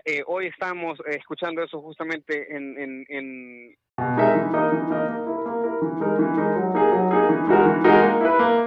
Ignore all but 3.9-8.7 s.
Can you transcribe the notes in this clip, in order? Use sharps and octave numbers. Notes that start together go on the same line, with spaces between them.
B2
G#3 D#4 A#4 E5
E3
A#3 D#4 A#4 D#5
E3
A#3 D#4 A#4 D#5
A#3
E4 A#4
A#3
E4 A#4
E3
G#3 D#4 A#4
E3
G#3 D#4 A#4
F#3
A#3 D#4 G#4
F#3
A#3 D#4 G#4
E3
G#3 D#4 F#4 A#4
E3
G#3 D#4 F#4 A#4
A#3
E4 B4
A#3